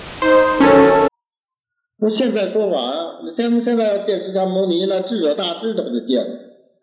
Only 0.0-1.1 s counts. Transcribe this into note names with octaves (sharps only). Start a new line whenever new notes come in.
D#4 C5
F#2 D#3 C#4 A4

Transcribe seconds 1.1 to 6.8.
那现在说法啊，现现在要见释迦牟尼，那智者大智的不就见了？